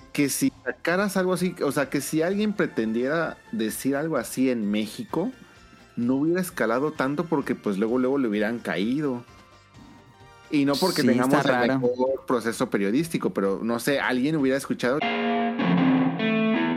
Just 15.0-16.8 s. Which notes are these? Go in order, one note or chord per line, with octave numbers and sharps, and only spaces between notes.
A#3 G#4 F5
D3 F3 G3 A3 C4 C#4
D3 E3 C4
A3
B3 E4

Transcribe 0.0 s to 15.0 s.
que si sacaras algo así, o sea, que si alguien pretendiera decir algo así en México, no hubiera escalado tanto porque pues luego luego le hubieran caído. Y no porque Sí, tengamos el mejor proceso periodístico, pero no sé, alguien hubiera escuchado